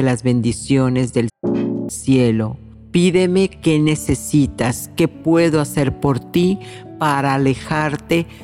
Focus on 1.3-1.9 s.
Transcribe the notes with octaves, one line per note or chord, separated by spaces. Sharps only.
A#2 F3 G#3 C#4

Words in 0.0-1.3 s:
las bendiciones del